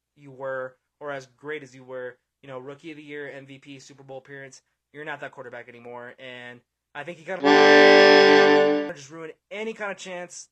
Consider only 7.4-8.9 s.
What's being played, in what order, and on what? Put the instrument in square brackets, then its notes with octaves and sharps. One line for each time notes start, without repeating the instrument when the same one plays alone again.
[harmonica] D3 G3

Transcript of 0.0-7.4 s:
you were or as great as you were. You know, rookie of the year, MVP, Super Bowl appearance. You're not that quarterback anymore, and I think he kind